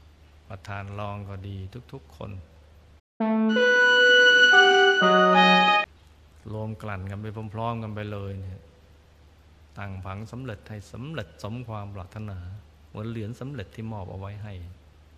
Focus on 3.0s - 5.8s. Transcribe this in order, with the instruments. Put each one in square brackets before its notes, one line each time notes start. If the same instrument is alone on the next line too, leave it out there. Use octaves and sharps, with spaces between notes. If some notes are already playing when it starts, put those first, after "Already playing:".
[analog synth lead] A3
[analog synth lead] B4 [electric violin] F#6
[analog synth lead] G4 [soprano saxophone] F#5
[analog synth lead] F#3 [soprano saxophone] D#5
[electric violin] D#5 [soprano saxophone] G#5